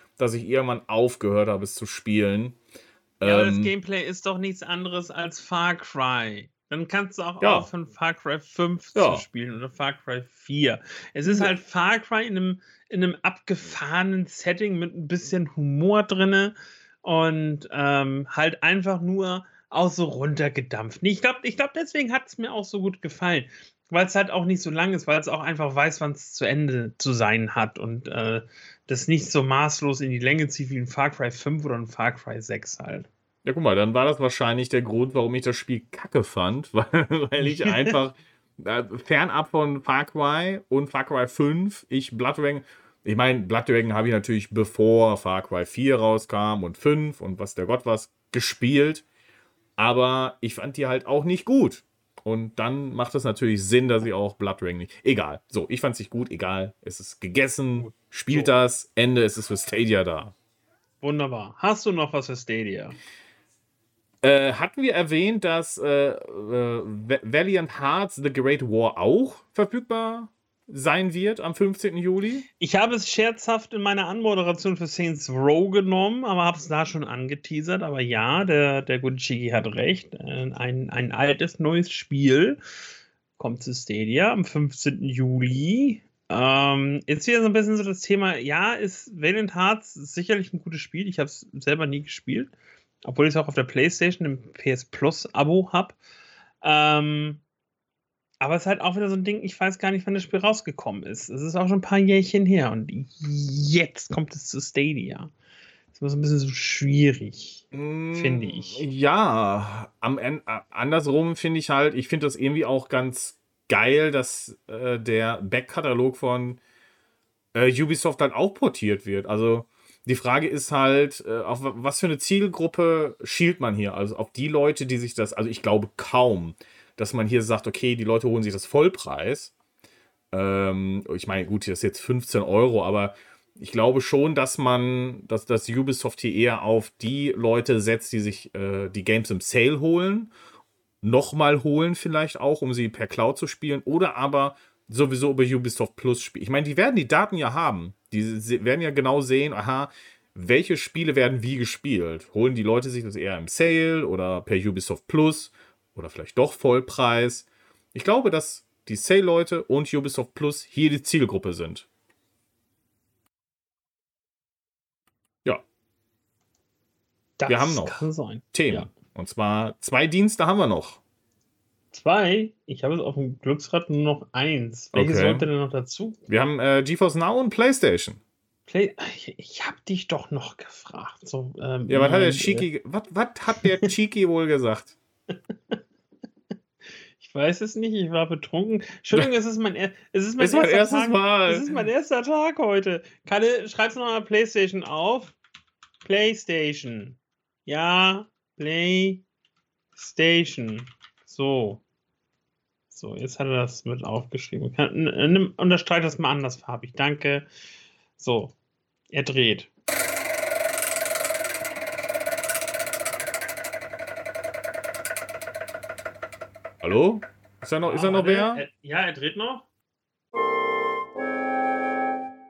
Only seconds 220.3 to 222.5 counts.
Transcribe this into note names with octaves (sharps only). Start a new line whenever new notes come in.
C2 A#3 A4 C6
F2 G#2 C4 C#5 G5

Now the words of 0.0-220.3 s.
dass ich irgendwann aufgehört habe, es zu spielen. Ja, aber das Ähm, Gameplay ist doch nichts anderes als Far Cry. Dann kannst du auch Ja. aufhören, Far Cry 5 Ja. zu spielen oder Far Cry 4. Es ist halt Far Cry in einem, in einem abgefahrenen Setting mit ein bisschen Humor drinne und ähm, halt einfach nur auch so runtergedampft. Ich glaube, ich glaub, deswegen hat es mir auch so gut gefallen. Weil es halt auch nicht so lang ist, weil es auch einfach weiß, wann es zu Ende zu sein hat und äh, das nicht so maßlos in die Länge zieht wie ein Far Cry 5 oder ein Far Cry 6 halt. Ja, guck mal, dann war das wahrscheinlich der Grund, warum ich das Spiel kacke fand, weil, weil ich einfach äh, fernab von Far Cry und Far Cry 5, ich Blood Dragon, ich meine, Blood Dragon habe ich natürlich bevor Far Cry 4 rauskam und 5 und was der Gott was gespielt, aber ich fand die halt auch nicht gut. Und dann macht es natürlich Sinn, dass ich auch Blood Dragon nicht. Egal. So, ich fand es nicht gut, egal. Es ist gegessen, spielt So. das, Ende, es ist für Stadia da. Wunderbar. Hast du noch was für Stadia? Äh, hatten wir erwähnt, dass äh, äh, Va- Valiant Hearts The Great War auch verfügbar sein wird am 15. Juli? Ich habe es scherzhaft in meiner Anmoderation für Saints Row genommen, aber habe es da schon angeteasert. Aber ja, der, der gute Chigi hat recht. Äh, Ein, ein altes, neues Spiel kommt zu Stadia am 15. Juli. Ähm, jetzt wieder so ein bisschen so das Thema, ja, ist Valiant Hearts sicherlich ein gutes Spiel. Ich habe es selber nie gespielt, obwohl ich es auch auf der Playstation im PS Plus Abo habe. Ähm, aber es ist halt auch wieder so ein Ding, ich weiß gar nicht, wann das Spiel rausgekommen ist. Es ist auch schon ein paar Jährchen her und jetzt kommt es zu Stadia. Das ist immer so ein bisschen so schwierig. Finde ich. Ja, am Ende, andersrum finde ich halt, ich finde das irgendwie auch ganz geil, dass äh, der Backkatalog von äh, Ubisoft halt auch portiert wird. Also die Frage ist halt, äh, auf wa- was für eine Zielgruppe schielt man hier? Also auf die Leute, die sich das, also ich glaube kaum, dass man hier sagt, okay, die Leute holen sich das Vollpreis. Ähm, ich meine, gut, das ist jetzt 15 Euro, aber ich glaube schon, dass man, dass das Ubisoft hier eher auf die Leute setzt, die sich äh, die Games im Sale holen, nochmal holen vielleicht auch, um sie per Cloud zu spielen, oder aber sowieso über Ubisoft Plus spielen. Ich meine, die werden die Daten ja haben. Die werden ja genau sehen, aha, welche Spiele werden wie gespielt. Holen die Leute sich das eher im Sale oder per Ubisoft Plus oder vielleicht doch Vollpreis. Ich glaube, dass die Sale-Leute und Ubisoft Plus hier die Zielgruppe sind. Ja, Das Wir haben noch kann sein. Themen. Ja. Und zwar zwei Dienste haben wir noch. Zwei. Ich habe es auf dem Glücksrad nur noch eins. Welches Okay. sollte denn noch dazu? Wir haben äh, GeForce Now und PlayStation. Play ich ich habe dich doch noch gefragt. So, ähm, Ja, was hat der äh, Chiki, was, was hat der Chiki wohl gesagt? Ich weiß es nicht, ich war betrunken. Entschuldigung, es ist mein, er es ist mein, Es ist mein erstes Tag, Mal. Es ist mein erster Tag heute. Kalle, schreib's nochmal PlayStation auf. PlayStation. Ja, PlayStation. So. So, jetzt hat er das mit aufgeschrieben. Kann, n- nimm, unterstreich das mal andersfarbig. Danke. So. Er dreht. Hallo? Ist da noch, ist da noch wer? Er, ja, er dreht noch.